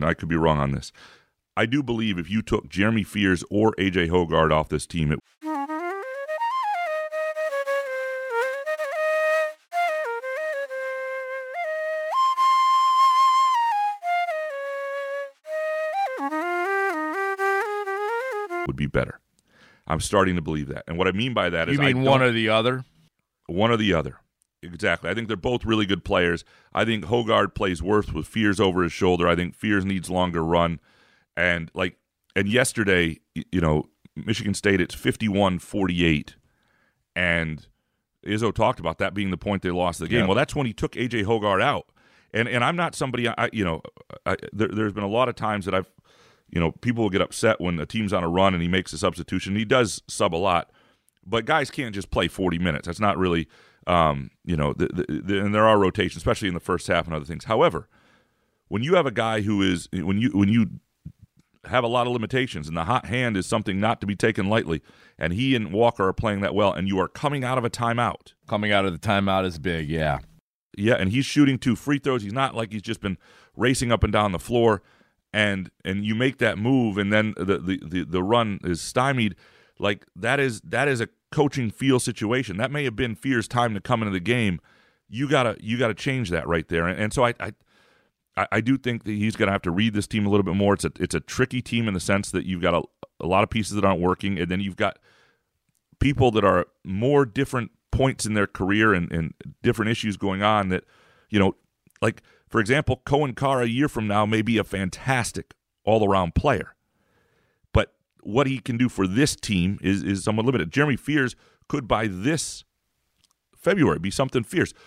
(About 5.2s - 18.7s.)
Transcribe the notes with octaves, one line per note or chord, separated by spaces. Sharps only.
D#4
C#4
D#4
F4
G4
C5
C#5
D#5
A#5
C6
G#5
F5
D#5
D#5
D#5
C#5
C#5
C#5
C5
A#4
C5
C#5
D#5
D#5
C#5
F5
D#5
F5
D#5
A#4
C5
D#5
C#5
C5
F5
D#5
C6
C6
A#5
G#5
F5
F5
D#5
C#5
D#5
G5
C5
C#4
D#4
F4
G4
F4
D#4
G4
G4
A#4
G#4
G4
G#4
A#4
C5
G#4
F4